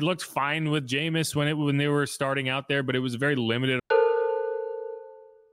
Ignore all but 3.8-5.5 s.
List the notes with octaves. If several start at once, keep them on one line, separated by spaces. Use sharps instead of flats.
A4 A#4 C5 A5 F#6